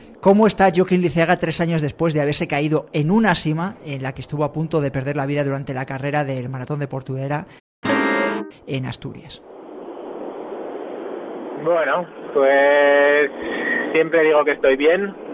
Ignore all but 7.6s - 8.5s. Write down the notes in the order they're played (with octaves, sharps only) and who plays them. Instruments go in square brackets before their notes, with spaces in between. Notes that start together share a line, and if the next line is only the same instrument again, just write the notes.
[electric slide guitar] G#3 E4 A4 [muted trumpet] A#3 [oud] C4 C#4 [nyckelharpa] D#4 G4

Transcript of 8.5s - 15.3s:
en Asturias? Bueno, pues siempre digo que estoy bien.